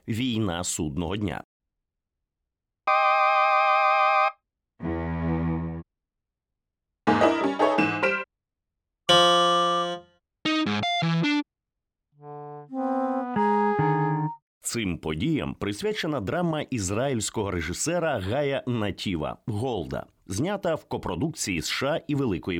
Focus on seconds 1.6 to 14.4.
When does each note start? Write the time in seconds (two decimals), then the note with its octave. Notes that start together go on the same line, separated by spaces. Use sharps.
2.87 D#5 G5 C6 D6 D#6
4.82 E2
7.07 E2 G#2 G#3 A#3 G#5
7.21 D4 E4 A#4 D#5
7.41 G3 C#4
7.59 D#4 G#4 A4 B4 C#5 E5
7.78 G#2 E3 D#7 E7
8.02 G3 C5 F6 B6 D7 E7
9.09 F3 D6
10.46 D#4
10.66 G#2
10.83 F5
11.02 E3
11.24 D4
12.15 D3
12.69 B3 C4
13.36 G#3 G#4 A#5
13.79 D3 D#3 A#5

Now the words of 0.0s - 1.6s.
війна судного дня.